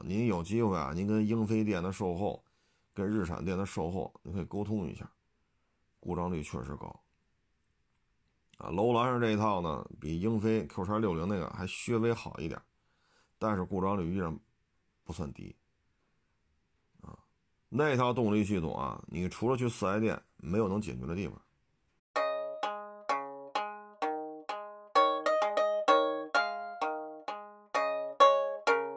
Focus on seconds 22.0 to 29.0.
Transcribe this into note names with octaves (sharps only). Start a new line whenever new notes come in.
C#3 D#5
G#3
C#3
G#3
D#3
G#3
D#3 C#5
D#5
G#3
D#5
D#3 C#5
G#3 F5
D#3
G#3
C#3 D#5
G#3 C#5
C#3 A#4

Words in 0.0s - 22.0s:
您有机会啊，您跟英菲店的售后，跟日产店的售后，你可以沟通一下，故障率确实高。啊，楼兰上这一套呢，比英菲 Q 叉六零那个还稍微好一点，但是故障率依然不算低。啊，那套动力系统啊，你除了去四 S 店，没有能解决的地方，